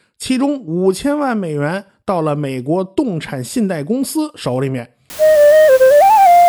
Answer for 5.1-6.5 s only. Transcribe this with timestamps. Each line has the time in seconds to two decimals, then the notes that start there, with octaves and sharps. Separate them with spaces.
5.20 D#5
5.36 D5
5.52 D#5
5.69 C5
5.80 C5
5.91 D5
6.01 G5
6.10 A5
6.17 G5
6.26 F5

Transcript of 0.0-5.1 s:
其中五千万美元到了美国动产信贷公司手里面。